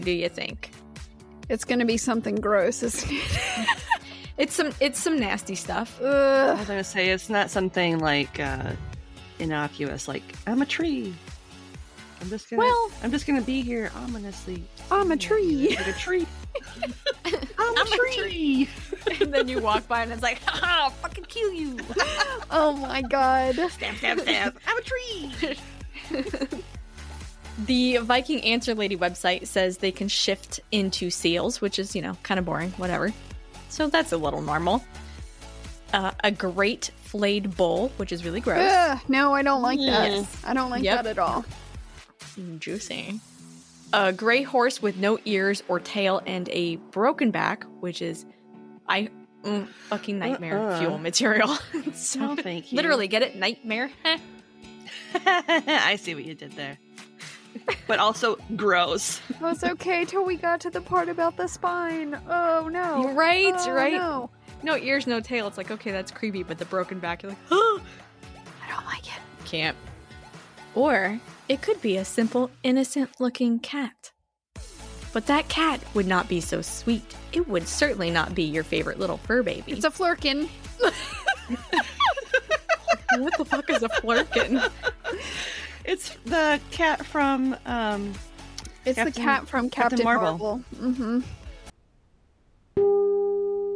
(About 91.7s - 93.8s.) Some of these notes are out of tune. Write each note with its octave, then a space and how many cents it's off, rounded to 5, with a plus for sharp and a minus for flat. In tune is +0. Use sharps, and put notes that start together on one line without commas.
G4 +45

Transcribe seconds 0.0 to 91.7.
Do you think? It's gonna be something gross, isn't it? It's some it's some nasty stuff. I Ugh. was gonna say it's not something like uh, innocuous, like I'm a tree. I'm just gonna. Well- I'm just gonna be here ominously. I'm a tree. Like a tree. I'm, a tree. and then you walk by and it's like, ha, I'll fucking kill you. Oh my god. Stab, stab, stab. I'm a tree. The Viking Answer Lady website says they can shift into seals, which is, you know, kind of boring, whatever. So that's a little normal. Uh, a great flayed bull, which is really gross. Ugh, no, I don't like that. Yes. I don't like Yep. that at all. Mm, Juicy. A gray horse with no ears or tail and a broken back, which is I mm, fucking nightmare Uh-uh. fuel material. so No, thank you. literally get it nightmare. I see what you did there. But also gross. It was okay till we got to the part about the spine. Oh no. Right, Oh, right. No. No ears, no tail. It's like okay, that's creepy, but the broken back, you're like, oh, I don't like it. can't. Or it could be a simple, innocent-looking cat. But that cat would not be so sweet. It would certainly not be your favorite little fur baby. It's a Flerken. what the fuck is a Flerken? It's the cat from um It's the cat from Captain Captain, Marvel. Marvel. Mm-hmm.